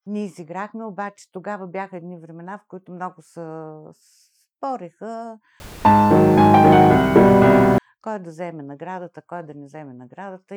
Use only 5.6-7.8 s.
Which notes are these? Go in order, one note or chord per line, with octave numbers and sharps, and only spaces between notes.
G#2 A5
D#3 F#3
G#2 G#5
G5
D#3 F#3
F#5
C2
B2 G3
C2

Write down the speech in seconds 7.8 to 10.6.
кой да вземе наградата, кой да не вземе наградата